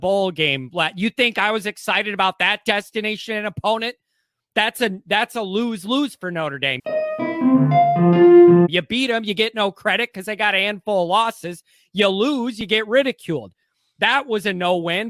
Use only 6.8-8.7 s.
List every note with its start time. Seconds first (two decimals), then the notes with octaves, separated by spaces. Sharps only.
6.86 D#5
7.19 E4
7.41 C4
7.54 D2
7.71 F5
7.96 F3
8.13 F4
8.48 F3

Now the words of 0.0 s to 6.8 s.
bowl game. Let you think I was excited about that destination and opponent? That's a that's a lose lose for Notre Dame.